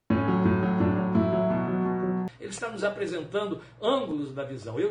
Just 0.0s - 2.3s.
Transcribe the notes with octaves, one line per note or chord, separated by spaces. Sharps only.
A2 C#4
F#3
A2
F#3
A2 D4
F#3
A2 E4
F#3
B2
F#3
B2
F#3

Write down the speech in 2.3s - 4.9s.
ele está nos apresentando ângulos da visão. Eu